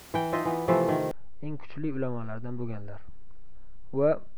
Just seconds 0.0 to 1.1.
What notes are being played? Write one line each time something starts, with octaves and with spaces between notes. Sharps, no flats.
E3 G5
D#4 F4 D#5 E5
E3 B3
C3 E3 F3 A3
D#3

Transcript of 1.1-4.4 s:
eng kuchli ulamolardan bo'lganlar. Va